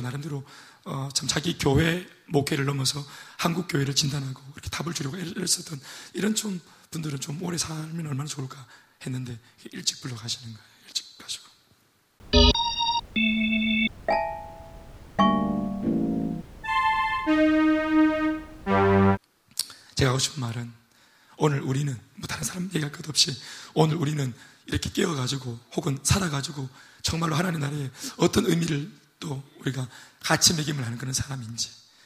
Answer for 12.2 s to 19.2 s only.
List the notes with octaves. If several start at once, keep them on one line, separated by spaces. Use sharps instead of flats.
G#1 D#2 B3 G#4 D5 A#5
A#5
A3
E5 G#5 A5
D2 G3 A#3 E5 G#5 C#6
A1 E3 A#3
A5 C6
D#4
G2 G3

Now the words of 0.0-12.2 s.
나름대로 어, 참 자기 교회 목회를 넘어서 한국 교회를 진단하고 이렇게 답을 주려고 애를 썼던 이런 좀 분들은 좀 오래 살면 얼마나 좋을까 했는데 일찍 불러가시는 거예요. 일찍 가시고